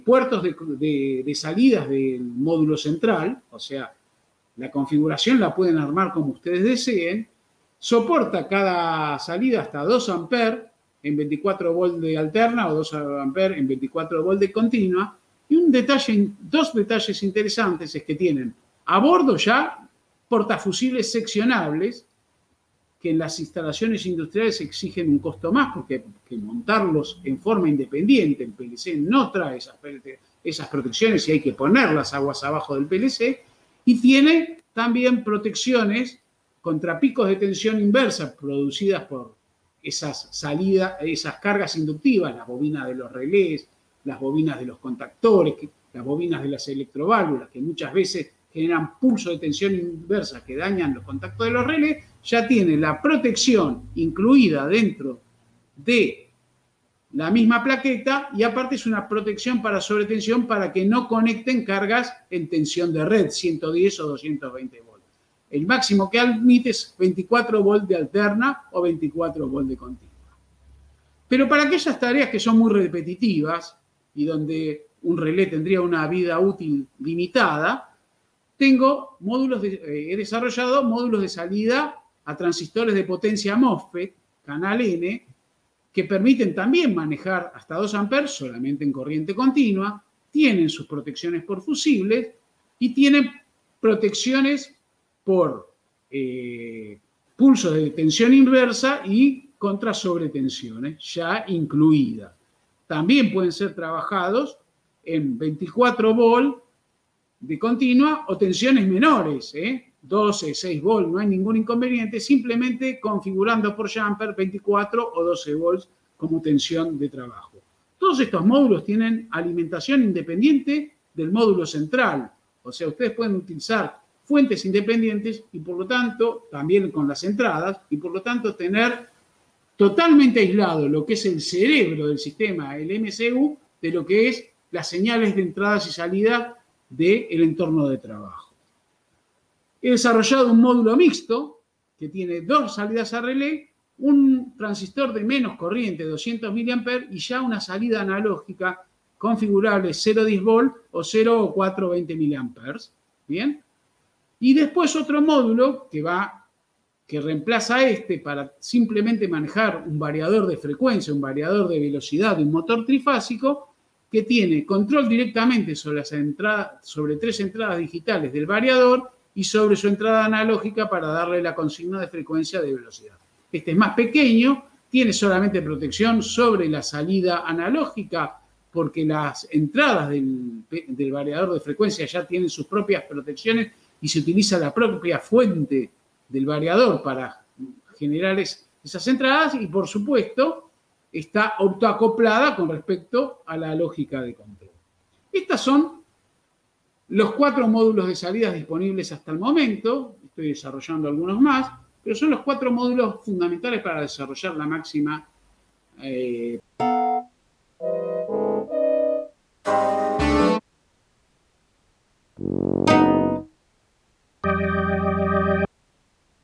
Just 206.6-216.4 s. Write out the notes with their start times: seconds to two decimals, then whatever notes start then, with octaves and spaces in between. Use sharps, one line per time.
206.80 B3 A4 F5 F#5 A#5
207.81 F3 G3 B4 C5 D#5
208.28 D2 A2 G#3 C4 A4 B4
208.70 C#4 D#4 B4 D5 D#5
209.66 G#2 G3 C4 D#5
210.20 C#2 G#3 A3 D4
210.40 F#3 B4
212.39 F#1
212.87 B3 D#4
214.44 F2 G3 D5 D#5 G5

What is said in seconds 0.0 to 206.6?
puertos de, salidas del módulo central, o sea, la configuración la pueden armar como ustedes deseen, soporta cada salida hasta 2 amperes en 24 volt de alterna o 2 amperes en 24 volt de continua. Y un detalle, dos detalles interesantes es que tienen a bordo ya portafusiles seccionables que las instalaciones industriales exigen un costo más porque montarlos en forma independiente, el PLC no trae esas, esas protecciones y hay que poner las aguas abajo del PLC, y tiene también protecciones contra picos de tensión inversa producidas por esas salidas, esas cargas inductivas, las bobinas de los relés, las bobinas de los contactores, las bobinas de las electroválvulas, que muchas veces generan pulso de tensión inversa que dañan los contactos de los relés, ya tiene la protección incluida dentro de la misma plaqueta y aparte es una protección para sobretensión para que no conecten cargas en tensión de red, 110 o 220 volts. El máximo que admite es 24 volts de alterna o 24 volts de continua. Pero para aquellas tareas que son muy repetitivas y donde un relé tendría una vida útil limitada, tengo módulos eh, he desarrollado módulos de salida a transistores de potencia MOSFET, canal N, que permiten también manejar hasta 2 amperes solamente en corriente continua, tienen sus protecciones por fusibles y tienen protecciones por eh, pulsos de tensión inversa y contra sobretensiones ya incluidas. También pueden ser trabajados en 24 volt de continua o tensiones menores, ¿eh? 12, 6 volts, no hay ningún inconveniente, simplemente configurando por jumper 24 o 12 volts como tensión de trabajo. Todos estos módulos tienen alimentación independiente del módulo central, o sea, ustedes pueden utilizar fuentes independientes y por lo tanto, también con las entradas, y por lo tanto tener totalmente aislado lo que es el cerebro del sistema, el MCU, de lo que es las señales de entradas y salida del entorno de trabajo. He desarrollado un módulo mixto que tiene dos salidas a relé, un transistor de menos corriente, 200 mA, y ya una salida analógica configurable 0,10 volt o 0 o 420 mA. ¿Bien? Y después otro módulo que va que reemplaza a este para simplemente manejar un variador de frecuencia, un variador de velocidad de un motor trifásico que tiene control directamente sobre, las entradas, sobre tres entradas digitales del variador y sobre su entrada analógica para darle la consigna de frecuencia de velocidad. Este es más pequeño, tiene solamente protección sobre la salida analógica porque las entradas del, variador de frecuencia ya tienen sus propias protecciones y se utiliza la propia fuente del variador para generar esas entradas y por supuesto está autoacoplada con respecto a la lógica de control. Estas son los cuatro módulos de salidas disponibles hasta el momento, estoy desarrollando algunos más, pero son los cuatro módulos fundamentales para desarrollar la máxima eh,